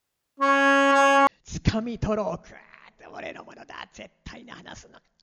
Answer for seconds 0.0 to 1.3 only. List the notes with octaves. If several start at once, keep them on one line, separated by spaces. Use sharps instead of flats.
C#4
C#4